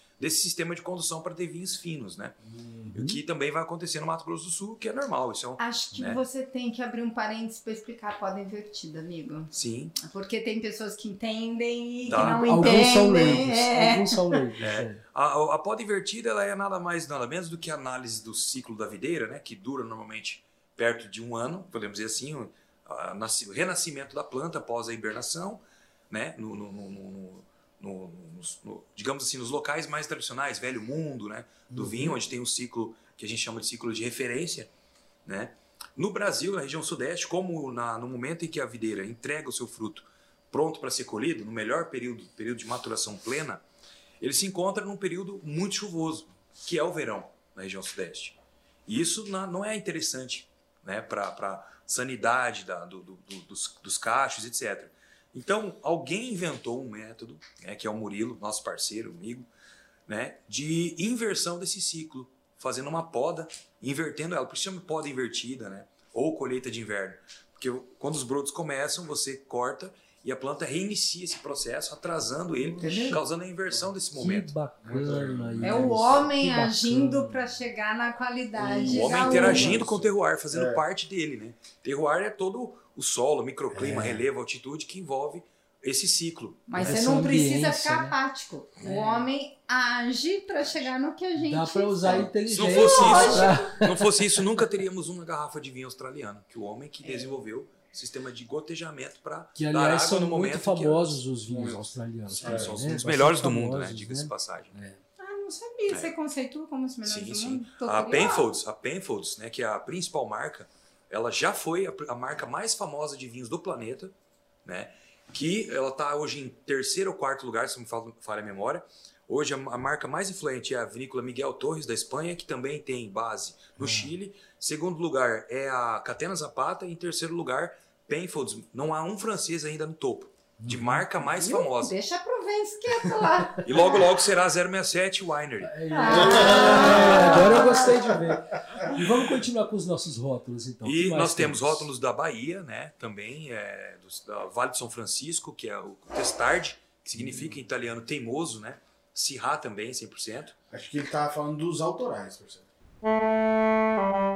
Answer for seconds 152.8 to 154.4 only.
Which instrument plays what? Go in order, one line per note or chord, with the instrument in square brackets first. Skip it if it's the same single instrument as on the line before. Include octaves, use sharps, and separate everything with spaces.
[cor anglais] A3
A3
G3
G3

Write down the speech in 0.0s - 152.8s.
desse sistema de condução para ter vinhos finos, né? Uhum. O que também vai acontecer no Mato Grosso do Sul, que é normal, isso é um... Acho que né? você tem que abrir um parênteses para explicar a poda invertida, amigo. Sim, Porque tem pessoas que entendem e Tá. que não Alguns entendem. são leigos. É. Alguns são leigos. É. é. A, a poda invertida ela é nada mais nada menos do que a análise do ciclo da videira, né, que dura normalmente perto de um ano, podemos dizer assim, o, a- o renascimento da planta após a hibernação, né, no, no- no- no- no- nos- no- digamos assim, nos locais mais tradicionais, velho mundo, né, do vinho, onde tem um ciclo que a gente chama de ciclo de referência, né. No Brasil, na região sudeste, como na- no momento em que a videira entrega o seu fruto pronto para ser colhido, no melhor período, período de maturação plena, ele se encontra num período muito chuvoso, que é o verão na região sudeste. E isso na- não é interessante né, para a sanidade da- do- do- dos, dos cachos, etc. Então, alguém inventou um método, né, que é o Murilo, nosso parceiro, amigo, né, de inversão desse ciclo, fazendo uma poda, invertendo ela. Por isso chama poda invertida, né? Ou colheita de inverno. Porque quando os brotos começam, você corta e a planta reinicia esse processo, atrasando ele, causando a inversão desse Que momento. bacana isso. É o homem Que agindo para chegar na qualidade. O homem interagindo com o terroir, fazendo É. parte dele, né? Terroir é todo o solo, microclima, É. relevo, altitude que envolve esse ciclo. Mas Essa você não precisa ficar né? apático. O É. homem age para chegar no que a gente Dá pra usar sabe. Se inteligência. não fosse isso, pra- não fosse isso, nunca teríamos uma garrafa de vinho australiano, que o homem que desenvolveu o sistema de gotejamento para Que dar aliás são no muito momento famosos os vinhos australianos. que também, são né? os melhores do mundo, né? famosos, Diga-se de passagem. Ah, não sabia. Você conceitua como os melhores Sim, do sim. mundo? Tô A. Penfolds, a Penfolds, né, que é a principal marca, ela já foi a, a marca mais famosa de vinhos do planeta, né? Que ela está hoje em terceiro ou quarto lugar, se não me fal- falha a memória. Hoje a, a marca mais influente é a vinícola Miguel Torres da Espanha, que também tem base no Chile. Segundo lugar é a Catena Zapata e em terceiro lugar Penfolds. Não há um francês ainda no topo de marca mais Viu? famosa. Deixa a Provence quieta lá. E logo logo será 067 Winery. Ah. agora eu gostei de ver. E vamos continuar com os nossos rótulos, então. E nós temos rótulos da Bahia, né? Também, é, da Vale de São Francisco, que é o Testarde, que significa em italiano teimoso, né? Sirá também, 100%. Acho que ele tava falando dos autorais, por exemplo.